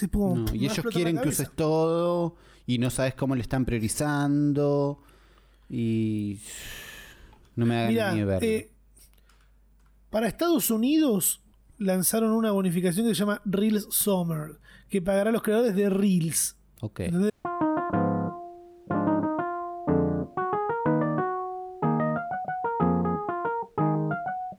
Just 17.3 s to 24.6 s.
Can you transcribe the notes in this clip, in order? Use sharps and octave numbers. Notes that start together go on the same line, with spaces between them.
F4
D#4
F4
G#2 F3 B3 F4
G#2 F3 G#3 D4 F4
D#4
D#4
F4
F2 D3 G#3 D4
F#4
G#4
A#4
D#3 A#3 D#4 B4
D5
F#4
D#3 A#3 D#4 G#4
D#5
F5
F#5
F#5
A#4
F2 F3 A#3 G#4
G#4
F4
A#4
D#3 G#3 D#4 G#4
F5
F#5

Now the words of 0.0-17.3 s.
Es como, No, me y ellos quieren que uses todo y no sabes cómo le están priorizando y no me hagan Mirá, ni verlo. eh, para Estados Unidos lanzaron una bonificación que se llama Reels Summer, que pagará a los creadores de Reels. ok. ¿Entendés?